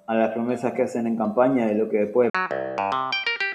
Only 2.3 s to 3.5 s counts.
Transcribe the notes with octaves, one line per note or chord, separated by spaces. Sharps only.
F#3
C2
G2
C3
G5
A#4
G4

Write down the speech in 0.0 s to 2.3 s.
a las promesas que hacen en campaña de lo que después